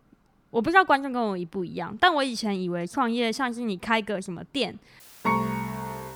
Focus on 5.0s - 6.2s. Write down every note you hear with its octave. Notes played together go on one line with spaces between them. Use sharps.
C2 A3 A#5 C#6 C#7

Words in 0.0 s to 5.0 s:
我不知道观众跟我一不一样，但我以前以为创业像是你开个什么店。